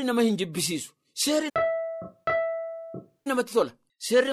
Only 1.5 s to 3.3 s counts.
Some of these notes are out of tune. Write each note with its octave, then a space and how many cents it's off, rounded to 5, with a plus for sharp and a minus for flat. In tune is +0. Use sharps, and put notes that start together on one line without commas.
E5 -5
E5 +0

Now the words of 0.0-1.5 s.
nama hin jibbisiisu. Seerri